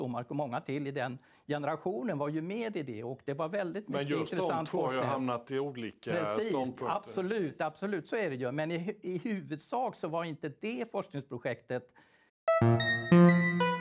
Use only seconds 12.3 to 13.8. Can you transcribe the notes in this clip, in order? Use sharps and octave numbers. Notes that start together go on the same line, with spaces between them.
E5
A#2
A#6
F3
B6
B4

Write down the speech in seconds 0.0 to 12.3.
Omark och många till i den generationen var ju med i det. Och det var väldigt Men mycket just de två har ju hamnat i olika Precis, ståndpunkter. absolut, absolut så är det ju. Men i, i huvudsak så var inte det forskningsprojektet